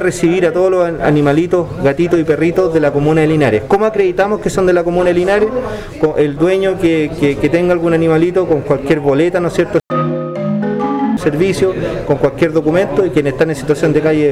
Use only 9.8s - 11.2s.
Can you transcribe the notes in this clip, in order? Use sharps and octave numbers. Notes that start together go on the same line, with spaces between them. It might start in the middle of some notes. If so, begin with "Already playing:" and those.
D#3 B3 D#4 F4 C5 D#5
D#3 G#3 D5
B3 G#4 B4
C4 C#4 G#5 D6
A3 C4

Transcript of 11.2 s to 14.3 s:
servicio, con cualquier documento y quienes están en situación de calle